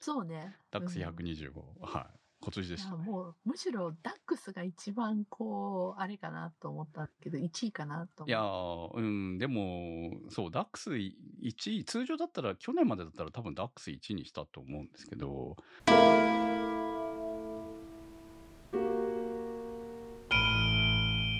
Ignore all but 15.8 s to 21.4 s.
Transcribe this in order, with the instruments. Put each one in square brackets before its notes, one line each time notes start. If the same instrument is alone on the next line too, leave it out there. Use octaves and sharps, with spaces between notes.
[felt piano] A3 D6 [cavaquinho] E4 [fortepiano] A#4 F5
[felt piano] A#3 F#4 G4
[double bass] A1 [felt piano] B5 F6 [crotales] D7 D#7 G7